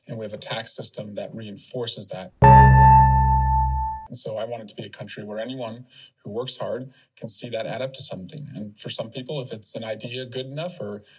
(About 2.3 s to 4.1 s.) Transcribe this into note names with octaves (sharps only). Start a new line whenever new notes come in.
C2 A5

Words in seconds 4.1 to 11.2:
And so I want it to be a country where anyone who works hard can see that add up to something. And for some people, if it's an idea good enough or